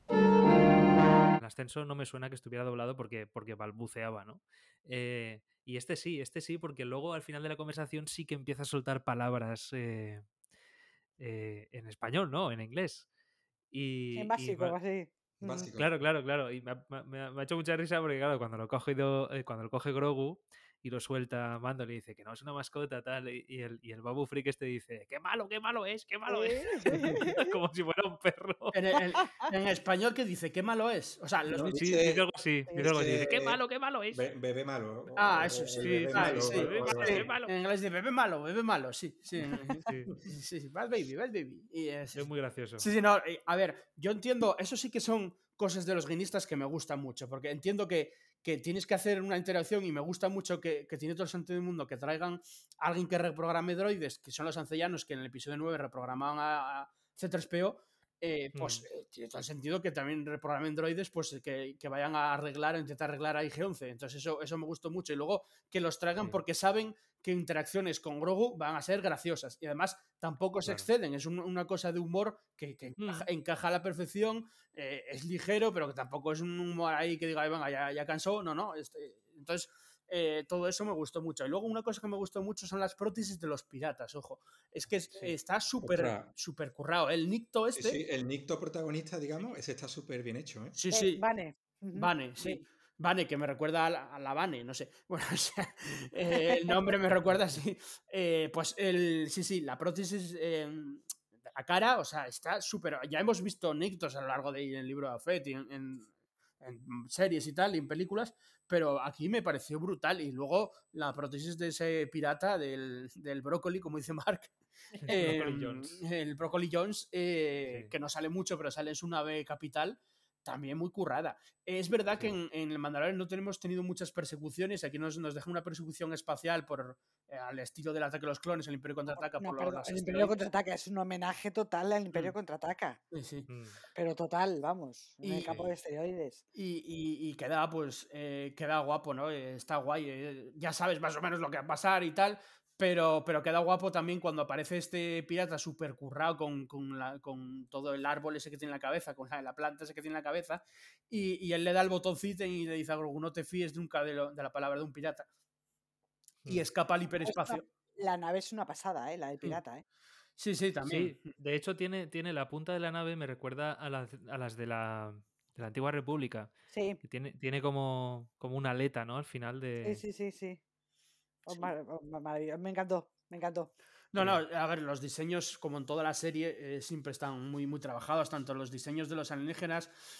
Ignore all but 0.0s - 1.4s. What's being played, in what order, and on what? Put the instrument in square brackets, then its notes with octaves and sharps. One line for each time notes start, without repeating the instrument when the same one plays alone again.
[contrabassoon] D2 [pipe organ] G3 [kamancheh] A4 [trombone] A#4
[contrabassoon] D2 [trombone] D#3 [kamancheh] F4 G5
[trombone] D#3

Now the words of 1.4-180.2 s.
el ascenso no me suena que estuviera doblado porque, porque balbuceaba, ¿no? Eh, y este sí, este sí, porque luego al final de la conversación sí que empieza a soltar palabras eh, eh, en español, ¿no? En inglés. Y, En y básico, así. Básico. Claro, claro, claro. Y me ha, me ha- me ha hecho mucha risa porque, claro, cuando lo coge, Do- cuando lo coge Grogu y lo suelta Mando, le dice que no es una mascota, tal. Y, el, y el Babu Freak este dice: ¡Qué malo, qué malo es, qué malo es! Como si fuera un perro. En, español, ¿qué dice? ¿Qué malo es? O sea, los No, Sí, dice- dice algo así. Dice algo así. Dice: ¡Qué malo, qué malo es! Be- bebé malo. Ah, eso sí, bebé malo, sí, bebé algo malo, así. bebé malo. En inglés dice bebé malo, bebé malo, sí, sí. Sí, sí, bad baby, bad baby. Y es- es muy gracioso. Sí, sí, no, a ver, yo entiendo, eso sí que son cosas de los guionistas que me gustan mucho, porque entiendo que, que tienes que hacer una interacción y me gusta mucho que, tiene todo el sentido del mundo que traigan a alguien que reprograme droides, que son los ancellanos que en el episodio 9 reprogramaban a C3PO, eh, pues mm. eh, tiene todo el sentido que también reprogramen droides, pues que, que, vayan a arreglar o intentar arreglar a IG-11. Entonces eso, eso me gustó mucho. Y luego que los traigan porque saben que interacciones con Grogu van a ser graciosas. Y además tampoco se exceden. Es una cosa de humor que, que mm. encaja, a la perfección. Eh, es ligero, pero que tampoco es un humor ahí que diga, venga, ya, ya cansó. No, no. Este, entonces eh, todo eso me gustó mucho. Y luego una cosa que me gustó mucho son las prótesis de los piratas, ojo. Es que está súper super currado. El Nicto este... Sí, el Nicto protagonista, digamos, ese está súper bien hecho. ¿eh? Sí, sí. Vane. Vane, sí. Vane, que me recuerda a la, Vane, no sé. Bueno, o sea, eh, el nombre me recuerda así. pues el, sí, sí, la prótesis de la cara, o sea, está súper. Ya hemos visto Nictos a lo largo del libro de Fett y en, en series y tal, y en películas, pero aquí me pareció brutal. Y luego la prótesis de ese pirata, del, del brócoli, como dice Mark, el brócoli Jones, eh, que no sale mucho, pero sale en su nave capital, también muy currada. Es verdad que en, el Mandalorian no tenemos tenido muchas persecuciones, aquí nos, nos deja una persecución espacial por eh, al estilo del ataque de los clones, el Imperio contraataca por El Imperio contraataca es un homenaje total al Imperio mm. contraataca. Sí, mm. Pero total, vamos, en el campo de esteroides. Y, y, queda, pues, eh, queda guapo, ¿no? Está guay. Eh, ya sabes más o menos lo que va a pasar y tal, pero, pero queda guapo también cuando aparece este pirata super currado con, con, todo el árbol ese que tiene en la cabeza, con la, planta ese que tiene en la cabeza, y, él le da el botoncito y le dice a Grogu, no te fíes nunca de, la palabra de un pirata. Y hmm. escapa al hiperespacio. La nave es una pasada, ¿eh? la del hmm. pirata. ¿eh? Sí, sí, también. de hecho, tiene, tiene la punta de la nave, me recuerda a las, de la, de la antigua república. Sí. tiene, tiene como, como una aleta, ¿no? Al final de. Sí, sí, sí, sí. Me encantó, me encantó. No, no, a ver, los diseños, como en toda la serie, eh, siempre están muy, muy trabajados, tanto los diseños de los alienígenas.